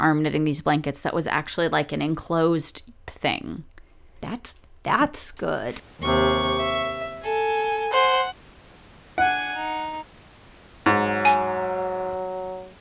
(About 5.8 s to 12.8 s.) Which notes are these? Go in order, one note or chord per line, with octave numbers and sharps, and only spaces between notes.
D#2 C3 C#6
E5
A4 G#5
C5 F#5
D4 F#5 G#5
D#4
G#2 F#3
G#5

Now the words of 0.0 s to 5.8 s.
arm knitting these blankets that was actually like an enclosed thing That's that's good.